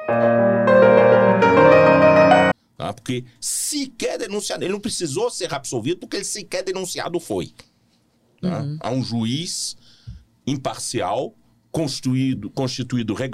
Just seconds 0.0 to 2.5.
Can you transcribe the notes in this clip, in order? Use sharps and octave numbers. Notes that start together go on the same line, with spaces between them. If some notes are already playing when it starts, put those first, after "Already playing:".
Already playing: D#5
A#2
A#2
G3
G3
G3 C5
A#2 A#4
A#2 C5
G3 A#4
F#3
F#2 A#4
D#3 C5
D5
D#3 D#5
F#2 D#5
F#3 D#5
F#2 D#5
F#5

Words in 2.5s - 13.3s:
Tá? Porque sequer denunciado, ele não precisou ser absolvido porque ele sequer denunciado foi. Tá? Uhum. Há um juiz imparcial constituído, constituído